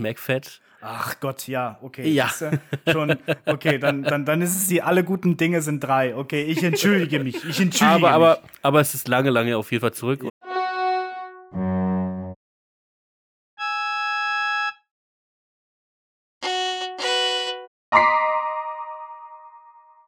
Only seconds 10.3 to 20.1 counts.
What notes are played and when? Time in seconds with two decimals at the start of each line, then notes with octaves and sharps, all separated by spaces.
10.48 F#4
11.55 F#2
13.59 G#5 E6 G#6
16.42 F#4
16.98 F#4 B4
17.92 D#5 A#5 C6 D6 B6 C7